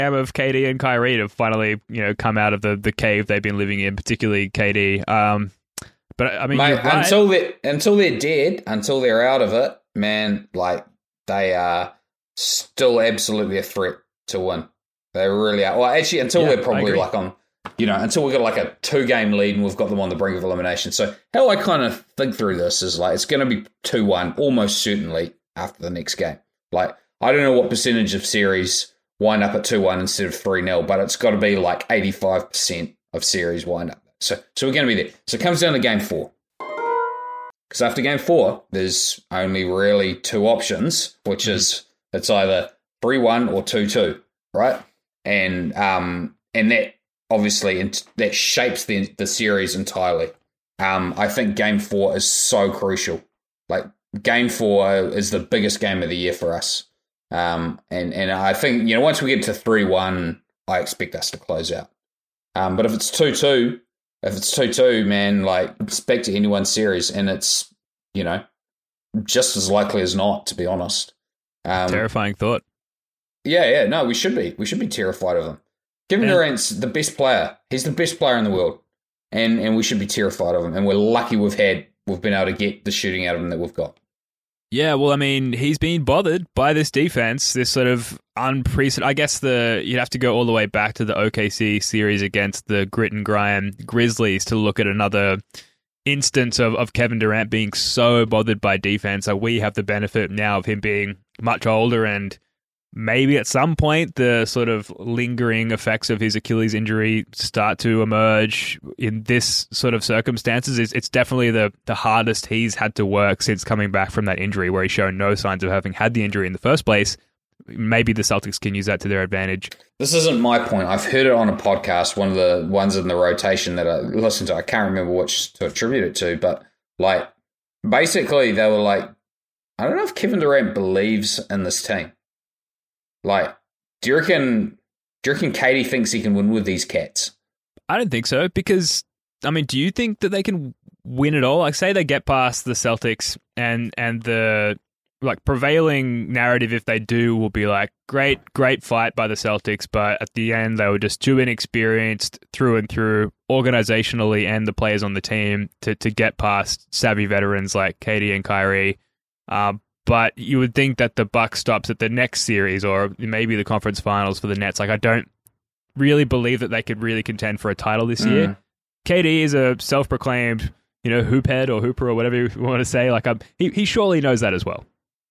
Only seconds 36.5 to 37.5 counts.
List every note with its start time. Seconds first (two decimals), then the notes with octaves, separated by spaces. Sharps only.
36.60 C6
36.69 D#5
36.77 A#4
36.86 B4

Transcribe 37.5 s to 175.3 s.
because after game four, there's only really two options, which mm-hmm. is it's either three one or two two, right? And um and that obviously and that shapes the the series entirely. Um, I think Game Four is so crucial. Like Game Four is the biggest game of the year for us. Um, and and I think you know once we get to three one, I expect us to close out. Um, but if it's two two, if it's two two, man, like expect to anyone's series, and it's you know just as likely as not, to be honest. Um, Terrifying thought. Yeah, yeah, no, we should be. We should be terrified of them. Kevin yeah. Durant's the best player. He's the best player in the world, and and we should be terrified of him. And we're lucky we've had we've been able to get the shooting out of him that we've got. Yeah, well, I mean, he's been bothered by this defense, this sort of unprecedented. I guess the you'd have to go all the way back to the OKC series against the grit and grime Grizzlies to look at another instance of, of Kevin Durant being so bothered by defense. So we have the benefit now of him being much older and maybe at some point the sort of lingering effects of his Achilles injury start to emerge in this sort of circumstances. It's, it's definitely the, the hardest he's had to work since coming back from that injury, where he's shown no signs of having had the injury in the first place. Maybe the Celtics can use that to their advantage. This isn't my point. I've heard it on a podcast, one of the ones in the rotation that I listened to. I can't remember which to attribute it to, but like basically they were like, I don't know if Kevin Durant believes in this team. Like, do you reckon? Do you reckon KD thinks he can win with these cats? I don't think so because I mean, do you think that they can win it all? Like, say they get past the Celtics and and the like prevailing narrative, if they do, will be like great, great fight by the Celtics, but at the end they were just too inexperienced through and through, organizationally and the players on the team to to get past savvy veterans like KD and Kyrie. Um, but you would think that the buck stops at the next series or maybe the conference finals for the Nets. Like I don't really believe that they could really contend for a title this mm. year. KD is a self-proclaimed, you know, hoophead or hooper or whatever you want to say. Like um, he he surely knows that as well.